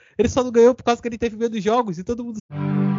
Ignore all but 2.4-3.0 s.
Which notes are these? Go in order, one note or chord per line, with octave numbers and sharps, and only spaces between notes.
G2 D3 G3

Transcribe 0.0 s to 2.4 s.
Ele só não ganhou por causa que ele teve medo dos jogos. E todo mundo